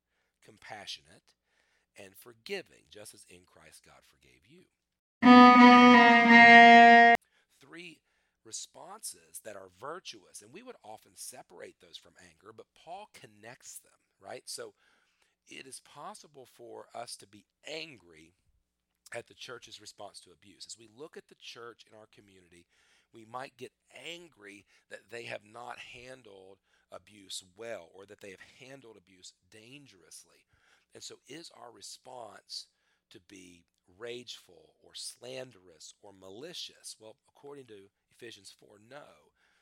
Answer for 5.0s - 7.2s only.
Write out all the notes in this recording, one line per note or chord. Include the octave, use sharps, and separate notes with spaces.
B3
B3
A#3
A#3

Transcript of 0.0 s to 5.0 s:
compassionate, and forgiving, just as in Christ God forgave you.